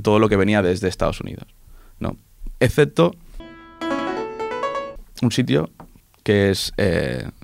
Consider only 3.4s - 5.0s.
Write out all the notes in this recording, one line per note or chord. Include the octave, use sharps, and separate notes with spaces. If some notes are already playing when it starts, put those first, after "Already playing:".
Already playing: E4
E4
C#4
E4
F#4
A4
A4
B4
C#5
C#5